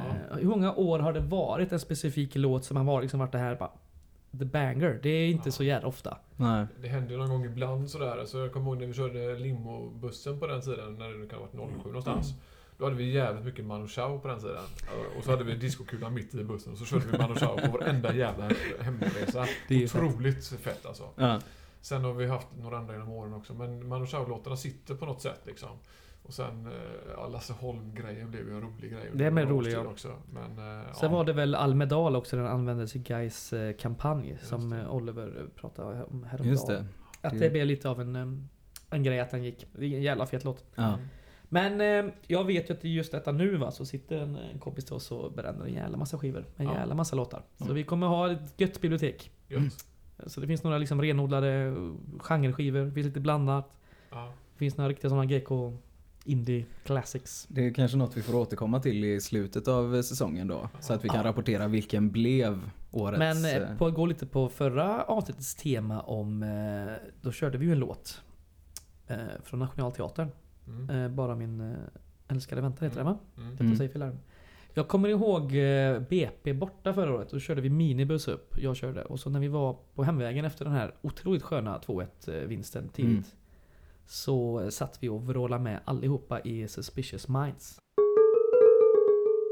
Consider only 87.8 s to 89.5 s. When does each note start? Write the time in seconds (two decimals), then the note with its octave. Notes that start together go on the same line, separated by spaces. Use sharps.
87.98 G#4
88.17 A4
88.34 A#4
88.53 B4
88.61 A4
88.66 A#4
88.81 A4
88.94 G#4
89.08 G#4
89.26 A4